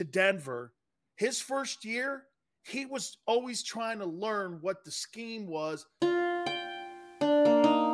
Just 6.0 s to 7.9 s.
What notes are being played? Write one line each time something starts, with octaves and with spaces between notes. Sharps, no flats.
F4
G5
D4
A#3
D#4